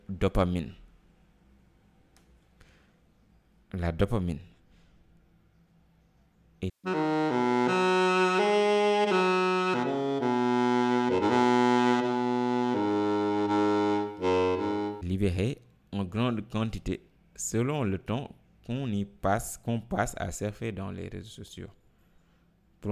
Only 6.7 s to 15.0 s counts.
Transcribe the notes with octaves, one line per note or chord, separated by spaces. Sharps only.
F#3
D#3
B2
F#3
G#3
G#3
F#3
B2
C#3
B2
F#2
G#2
B2
B2
G#2
G#2
F#2
G#2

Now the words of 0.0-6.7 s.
dopamine. La dopamine est